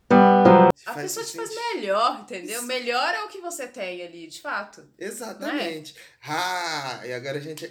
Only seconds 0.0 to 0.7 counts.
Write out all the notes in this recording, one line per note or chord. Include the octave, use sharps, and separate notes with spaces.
G3 B3
F3 F#3